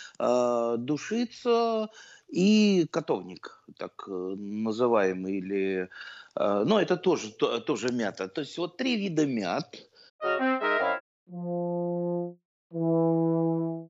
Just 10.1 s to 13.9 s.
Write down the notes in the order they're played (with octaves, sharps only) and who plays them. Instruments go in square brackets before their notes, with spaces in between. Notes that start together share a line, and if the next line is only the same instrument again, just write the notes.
[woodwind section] C#3 F#3 F#4 D#5 D#6 F6
C4
G#3 D#4 A#4 E5
F#2 C4 E4 D#5 F5
[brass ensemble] F3
E3